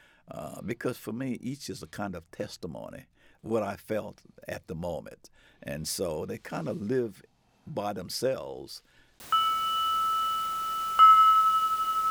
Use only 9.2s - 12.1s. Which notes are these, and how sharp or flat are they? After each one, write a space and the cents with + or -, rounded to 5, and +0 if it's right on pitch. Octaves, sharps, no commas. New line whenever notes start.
E6 -10
E6 -25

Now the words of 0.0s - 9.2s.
Uh, because for me, each is a kind of testimony, what I felt at the moment. And so they kind of live by themselves,